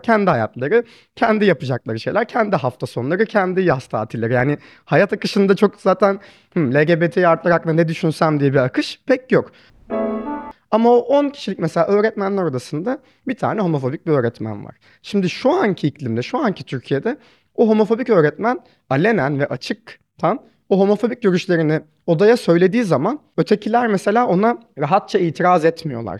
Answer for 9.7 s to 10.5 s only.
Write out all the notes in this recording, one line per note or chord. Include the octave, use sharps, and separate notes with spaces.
A3 B3 E4 G#4 C#5 E5
A3
D4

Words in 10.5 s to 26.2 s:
Ama o 10 kişilik mesela öğretmenler odasında bir tane homofobik bir öğretmen var. Şimdi şu anki iklimde, şu anki Türkiye'de o homofobik öğretmen alenen ve açıktan o homofobik görüşlerini odaya söylediği zaman ötekiler mesela ona rahatça itiraz etmiyorlar.